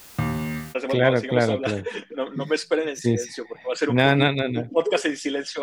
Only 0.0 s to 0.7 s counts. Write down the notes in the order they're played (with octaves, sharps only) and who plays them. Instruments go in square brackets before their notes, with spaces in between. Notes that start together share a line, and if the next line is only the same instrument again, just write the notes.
[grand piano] D#2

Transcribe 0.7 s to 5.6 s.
O sea, claro, claro, claro. No, no, me esperen en silencio, porque va a ser un, un podcast en silencio